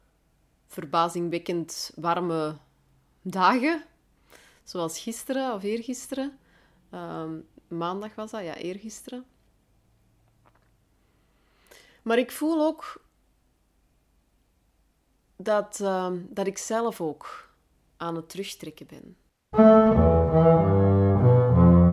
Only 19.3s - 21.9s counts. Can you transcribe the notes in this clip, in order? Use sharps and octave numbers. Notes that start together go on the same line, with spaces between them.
A3
E2
E3
G2
B2
F2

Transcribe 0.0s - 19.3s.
verbazingwekkend warme dagen. Zoals gisteren of eergisteren. Um, maandag was dat, ja, eergisteren. Maar ik voel ook dat, ehm, dat ik zelf ook aan het terugtrekken ben.